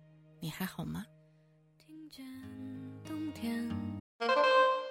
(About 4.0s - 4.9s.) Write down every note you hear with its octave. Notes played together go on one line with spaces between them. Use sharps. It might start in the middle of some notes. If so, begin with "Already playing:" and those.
A#3
C5
D4
C5